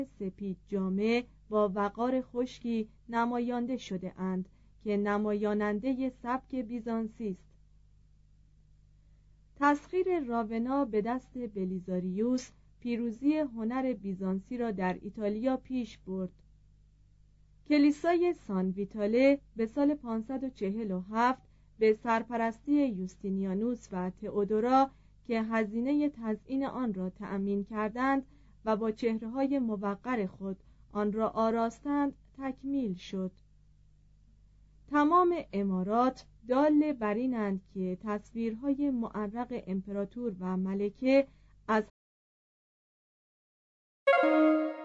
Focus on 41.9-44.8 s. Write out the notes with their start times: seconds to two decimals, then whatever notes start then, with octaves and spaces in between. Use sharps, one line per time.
44.08 C#5
44.13 F5
44.18 C5
44.23 D#4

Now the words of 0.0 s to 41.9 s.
سپید جامع با وقار خشکی نمایانده شده اند که نمایاننده سبک بیزانسی است. تسخیر راونا به دست بلیزاریوس پیروزی هنر بیزانسی را در ایتالیا پیش برد. کلیسای سان ویتاله به سال 547 به سرپرستی یوستینیانوس و تئودورا که هزینه تزئین آن را تأمین کردند و با چهره های موقر خود آن را آراستند تکمیل شد. تمام امارات دال بر اینند که تصویرهای معرق امپراتور و ملکه از